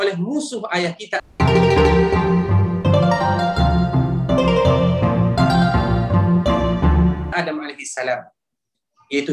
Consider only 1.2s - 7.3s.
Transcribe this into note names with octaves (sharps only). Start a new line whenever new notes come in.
F2 C3 F3 G4
A#4
G4
A#4
G4
D2 D3 F3 A#4
G4
F2 F3 G4
G2 F3
G2 D3 F3 C5
D5
F5
A#5
G2 F3 G5
F5
D2 C3 F3 F5
C2 C3 F3
C2 C3 F3 D5
C5
A#4
C5
F2 C3 F3 D5
C2 A#2 F3
C2 C3 F3 F5
G5
F5
C2 A#2 F3
G2 F3
C2 A#2 F3 D5
D2 D3 F3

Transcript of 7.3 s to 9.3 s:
Adam alaihissalam. Yaitu